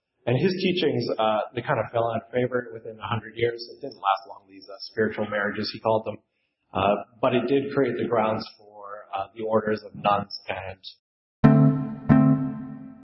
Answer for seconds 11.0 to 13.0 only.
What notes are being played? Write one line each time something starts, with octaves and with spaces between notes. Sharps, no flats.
D3 A3 C4
D3 A3 C4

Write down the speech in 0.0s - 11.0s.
And his teachings, uh, they kind of fell out of favor within a hundred years. It didn't last long, these uh, spiritual marriages, he called them. Uh, but it did create the grounds for uh, the orders of nuns and